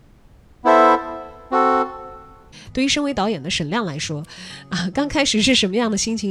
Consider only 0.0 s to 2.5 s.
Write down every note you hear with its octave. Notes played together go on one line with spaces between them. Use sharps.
B3 E4 A4 C5 E5
C4 F#4 A4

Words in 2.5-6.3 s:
对于身为导演的沈亮来说，啊，刚开始是什么样的心情？